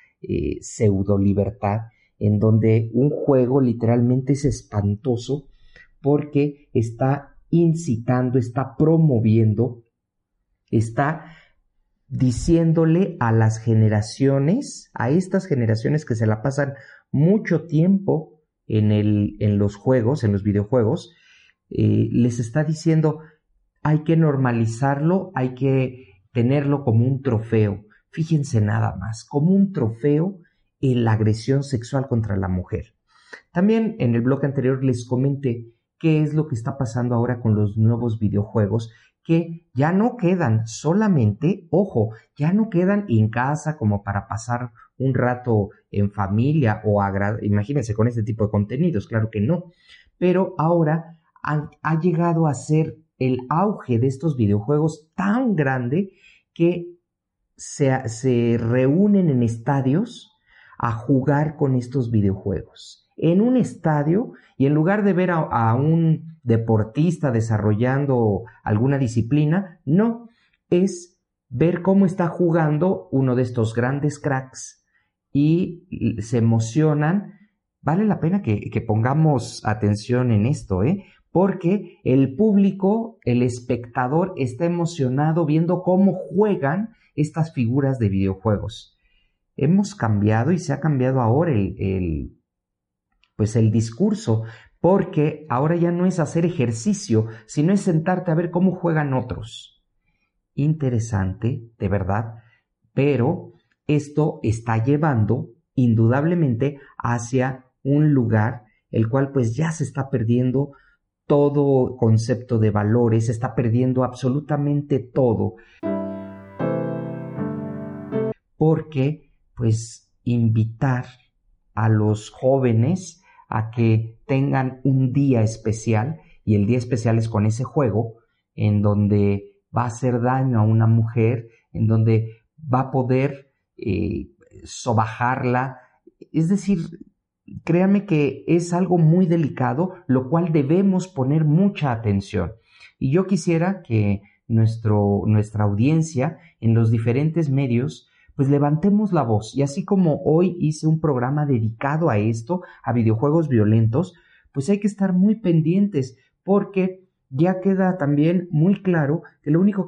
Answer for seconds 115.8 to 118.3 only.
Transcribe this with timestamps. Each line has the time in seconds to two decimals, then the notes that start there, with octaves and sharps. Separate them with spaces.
115.83 G2 G3 E4
116.59 C3 E3 A3 C5
117.36 G2 D3 A3
118.12 C3 A3 A4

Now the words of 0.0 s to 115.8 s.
eh, pseudo libertad, en donde un juego literalmente es espantoso porque está incitando, está promoviendo, está diciéndole a las generaciones, a estas generaciones que se la pasan mucho tiempo en, el, en los juegos, en los videojuegos, eh, les está diciendo hay que normalizarlo, hay que tenerlo como un trofeo. Fíjense nada más, como un trofeo en la agresión sexual contra la mujer. También en el bloque anterior les comenté qué es lo que está pasando ahora con los nuevos videojuegos que ya no quedan solamente, ojo, ya no quedan en casa como para pasar un rato en familia o imagínense con este tipo de contenidos, claro que no, pero ahora ha, ha llegado a ser el auge de estos videojuegos tan grande que se, se reúnen en estadios a jugar con estos videojuegos en un estadio y en lugar de ver a, un deportista desarrollando alguna disciplina, no, es ver cómo está jugando uno de estos grandes cracks y se emocionan. Vale la pena que, que pongamos atención en esto, ¿eh? Porque el público, el espectador está emocionado viendo cómo juegan estas figuras de videojuegos. Hemos cambiado y se ha cambiado ahora el, pues el discurso, porque ahora ya no es hacer ejercicio, sino es sentarte a ver cómo juegan otros. Interesante, de verdad, pero esto está llevando indudablemente hacia un lugar el cual pues ya se está perdiendo todo concepto de valores, se está perdiendo absolutamente todo,